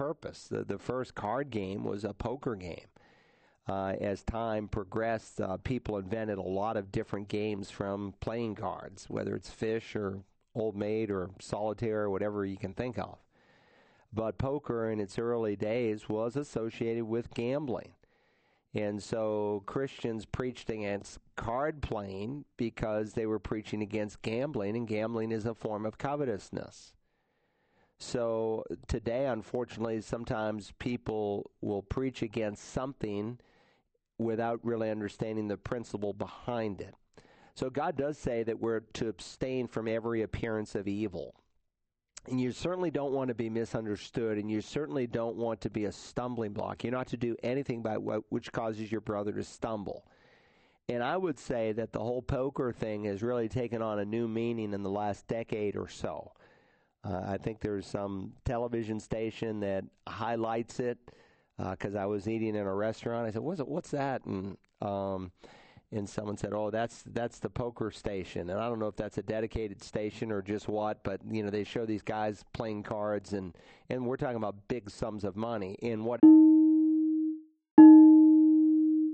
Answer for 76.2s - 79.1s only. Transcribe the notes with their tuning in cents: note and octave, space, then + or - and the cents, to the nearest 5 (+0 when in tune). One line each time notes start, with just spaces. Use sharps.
D#4 +15
D#4 +5